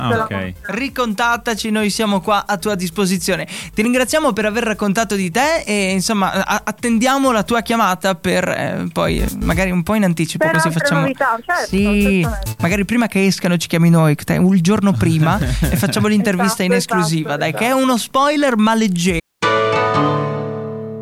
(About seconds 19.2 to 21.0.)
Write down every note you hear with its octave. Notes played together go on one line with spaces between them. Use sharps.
A2 A#4 B4 D5
B3 A4
D3 G#3